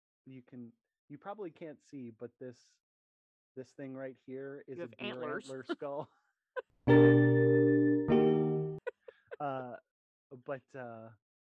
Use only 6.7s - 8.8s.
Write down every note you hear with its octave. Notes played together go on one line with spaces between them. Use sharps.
B2 D4 G4 A#4 A6
D#3 A#3 D#4 F#4 G4